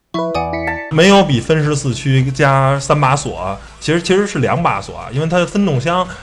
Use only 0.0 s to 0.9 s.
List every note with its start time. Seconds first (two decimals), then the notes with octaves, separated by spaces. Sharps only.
0.14 F3 E4 B4 E5 C#6
0.35 E2 E3 D5 F#5 G#5 D#6
0.53 E4 B6 C#7
0.67 A5